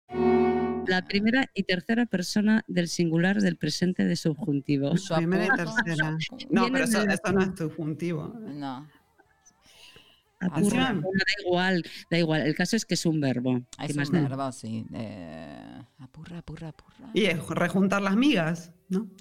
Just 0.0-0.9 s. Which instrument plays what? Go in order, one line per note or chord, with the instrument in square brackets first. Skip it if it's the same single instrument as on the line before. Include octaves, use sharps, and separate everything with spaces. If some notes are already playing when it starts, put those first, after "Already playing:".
[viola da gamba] E2 A#3 F#4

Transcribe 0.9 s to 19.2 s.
La primera y tercera persona del singular del presente de subjuntivo. Primera y tercera. No, pero eso no es subjuntivo. No. Apurra. Bueno, da igual, da igual. El caso es que es un verbo. ¿Qué Es más un verbo, sí. Eh, apurra, apurra, apurra. Y es rejuntar las migas, ¿no?